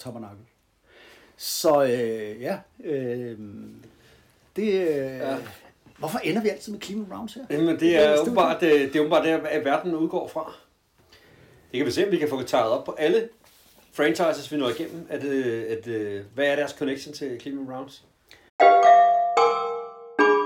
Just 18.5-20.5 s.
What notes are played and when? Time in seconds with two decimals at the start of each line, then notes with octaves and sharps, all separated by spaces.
18.60 G4 B4 D#5 F5 G5
18.83 E5 F5 D6
19.37 A#4 G5 G#5 C6 D6 E6
20.19 D4 G#4 G#5 B5 D6